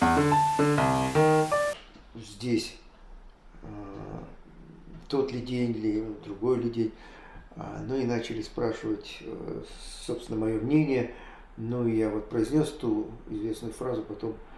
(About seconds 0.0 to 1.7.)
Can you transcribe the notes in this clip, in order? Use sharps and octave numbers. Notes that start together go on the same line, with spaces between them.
E2
D3
A5
D3
C2
D#3
D5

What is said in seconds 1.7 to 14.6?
здесь э, тот ли день, или другой ли день. А, ну и начали спрашивать, собственно, мое мнение. Ну и я вот произнес ту известную фразу, потом